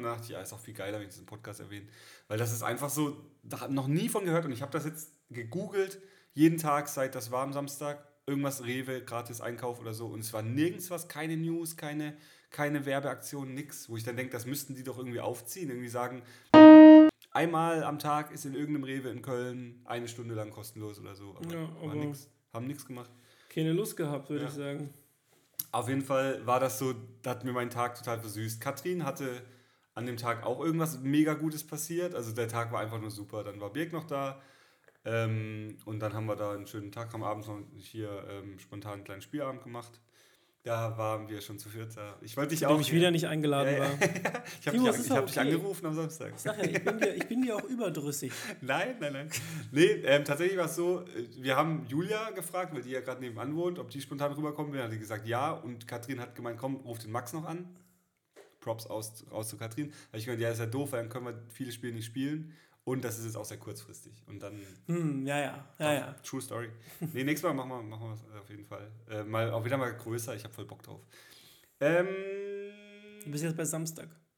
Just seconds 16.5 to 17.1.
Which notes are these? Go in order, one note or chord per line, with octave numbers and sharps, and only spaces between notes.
D#4